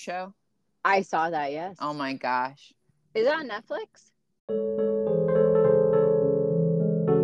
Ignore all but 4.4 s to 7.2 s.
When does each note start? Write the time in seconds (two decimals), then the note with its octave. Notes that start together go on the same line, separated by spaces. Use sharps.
4.49 G#3 A4 C#5
4.78 G#3 A4 C#5
5.07 E3 G#4 C5
5.28 C5
5.35 G#3 A4 C#5
5.55 A4
5.64 C#3 G#4 C5
5.93 C#3 A4 C#5
6.22 C#3
6.50 E3
6.80 G#3
7.08 C#3 F#4 A4